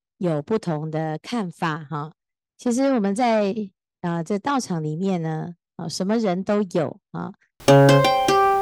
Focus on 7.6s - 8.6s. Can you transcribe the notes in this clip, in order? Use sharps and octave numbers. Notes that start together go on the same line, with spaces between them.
C#3
C5
G5
G4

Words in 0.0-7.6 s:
有不同的看法哈。其实我们在啊这道场里面呢，啊，什么人都有啊。